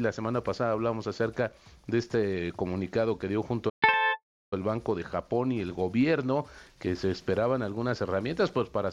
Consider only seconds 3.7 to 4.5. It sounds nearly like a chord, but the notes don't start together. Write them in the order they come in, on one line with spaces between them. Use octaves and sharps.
A4 C5 A5